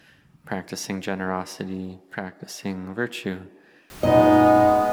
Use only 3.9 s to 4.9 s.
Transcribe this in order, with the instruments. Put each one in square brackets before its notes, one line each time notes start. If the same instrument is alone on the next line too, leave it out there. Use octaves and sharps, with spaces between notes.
[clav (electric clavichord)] F#2 A#2 [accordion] G#3 B3 [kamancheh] D#4 [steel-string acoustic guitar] D#5